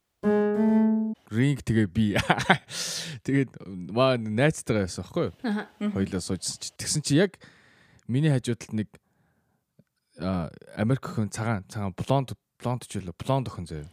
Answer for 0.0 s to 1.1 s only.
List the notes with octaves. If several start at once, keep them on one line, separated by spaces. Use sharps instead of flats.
G#3
A3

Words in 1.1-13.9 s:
ринг тэгээ би. Тэгээд маа найзтайгаа яасан байхгүй. Аха. Хоёлоо суужсан чи. Тэгсэн чи яг миний хажуудалд нэг а Америк охин цагаан цагаан блонд блонд ч үлээ блонд охин заяа.